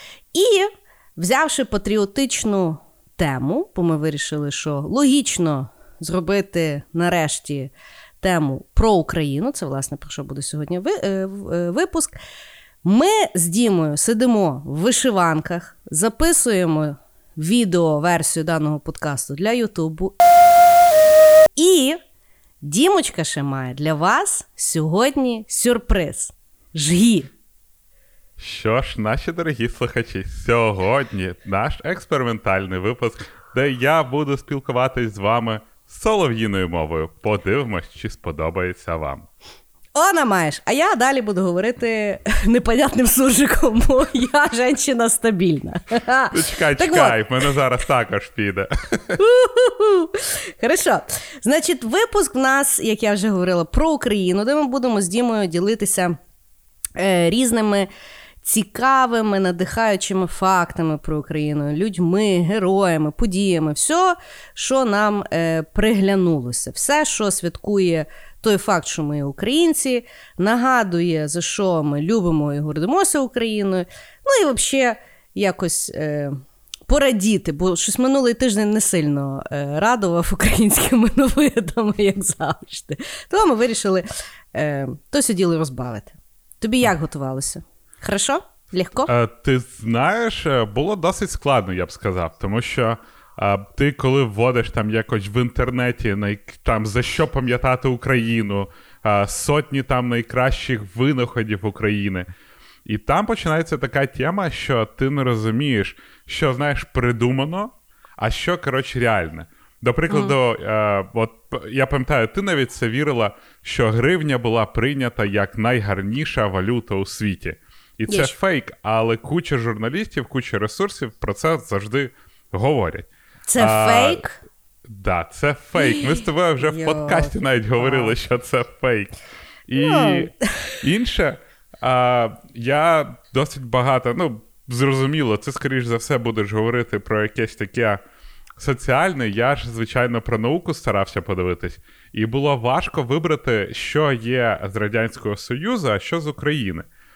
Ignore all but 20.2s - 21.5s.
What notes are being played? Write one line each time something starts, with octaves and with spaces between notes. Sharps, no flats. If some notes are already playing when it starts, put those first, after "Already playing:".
Already playing: F5
D#5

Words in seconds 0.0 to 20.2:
І взявши патріотичну тему, бо ми вирішили, що логічно зробити нарешті тему про Україну, це, власне, про що буде сьогодні е, е, випуск. Ми з Дімою сидимо в вишиванках, записуємо відео-версію даного подкасту для Ютубу.